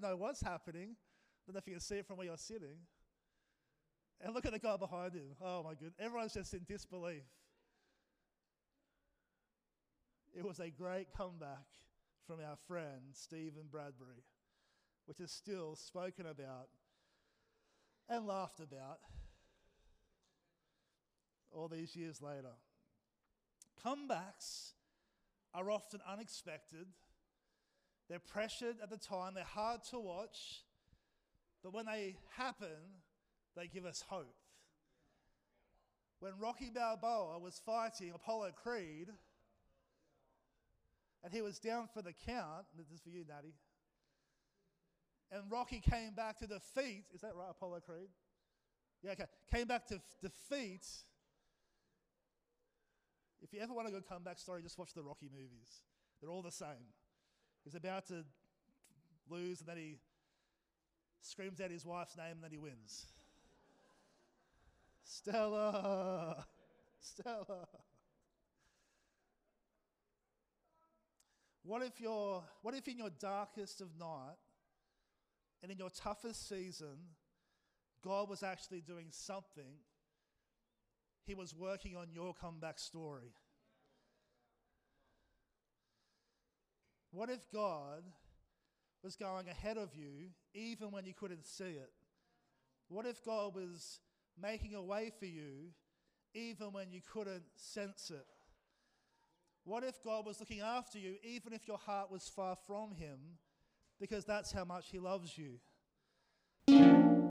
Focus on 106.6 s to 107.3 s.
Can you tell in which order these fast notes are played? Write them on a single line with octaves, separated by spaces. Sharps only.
C#4 A#3 D4 D#3 F3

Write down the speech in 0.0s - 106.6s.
know what's happening. I don't know if you can see it from where you're sitting. And look at the guy behind him. Oh my goodness. Everyone's just in disbelief. It was a great comeback from our friend Stephen Bradbury, which is still spoken about and laughed about all these years later. Comebacks are often unexpected. They're pressured at the time, they're hard to watch, but when they happen, they give us hope. When Rocky Balboa was fighting Apollo Creed, and he was down for the count, this is for you, Natty. And Rocky came back to defeat, is that right, Apollo Creed? Yeah, okay. Came back to f- defeat. If you ever want a good comeback story, just watch the Rocky movies. They're all the same. He's about to lose, and then he screams out his wife's name, and then he wins. Stella! Stella! What if, you're, what if in your darkest of night and in your toughest season, God was actually doing something? He was working on your comeback story. What if God was going ahead of you even when you couldn't see it? What if God was making a way for you even when you couldn't sense it? What if God was looking after you even if your heart was far from Him because that's how much He loves you?